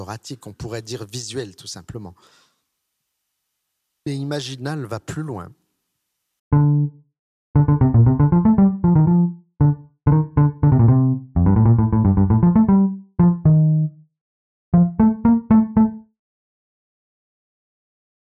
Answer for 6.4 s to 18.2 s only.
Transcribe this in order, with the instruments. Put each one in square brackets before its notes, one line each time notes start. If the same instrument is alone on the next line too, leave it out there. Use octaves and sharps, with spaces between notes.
[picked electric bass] D3
D3
D3
C3
A#2
C3
D3
F3
A3
G3
F3
D#3
F3
D3
D3
D#3
D3
D3
C3
A#2
C3
F2
G2
A2
A#2
A2
A2
G2
G2
A2
F3
A3
G3
F3
D#3
F3
A3
A#3
A3
A3